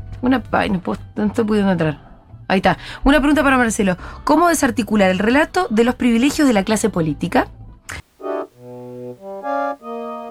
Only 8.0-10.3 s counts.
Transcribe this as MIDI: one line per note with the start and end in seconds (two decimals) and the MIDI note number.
8.22 8.41 62
8.22 8.41 64
8.22 8.41 66
8.22 8.41 67
8.22 8.41 69
8.22 8.41 75
8.52 9.11 47
9.18 9.40 55
9.43 9.71 61
9.43 9.71 74
9.43 9.71 77
9.43 9.71 80
9.82 10.28 58
9.82 10.28 75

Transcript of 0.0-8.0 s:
Una pa- no, puedo- no estoy pudiendo entrar. Ahí está. Una pregunta para Marcelo. ¿Cómo desarticular el relato de los privilegios de la clase política?